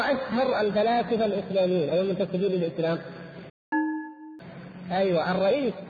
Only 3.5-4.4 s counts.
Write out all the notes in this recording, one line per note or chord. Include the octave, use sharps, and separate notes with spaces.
D#4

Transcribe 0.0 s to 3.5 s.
أشهر الفلاسفة الإسلاميين أو المنتسبين للإسلام؟